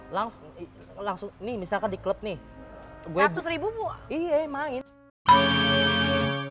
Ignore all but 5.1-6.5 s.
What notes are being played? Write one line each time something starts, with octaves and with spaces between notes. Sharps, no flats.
F2 C#3 A3 C#5 B5 D6 G6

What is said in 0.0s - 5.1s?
langsung langsung nih misalkan di klub nih gue Seratus ribu bu? iya main